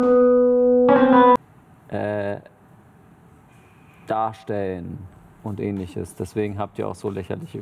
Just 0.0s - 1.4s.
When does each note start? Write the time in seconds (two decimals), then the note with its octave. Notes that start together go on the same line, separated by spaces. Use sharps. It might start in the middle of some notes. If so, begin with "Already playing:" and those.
Already playing: B3
0.89 C#4
0.96 C4
1.13 B3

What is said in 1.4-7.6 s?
äh, darstellen und ähnliches. Deswegen habt ihr auch so lächerliche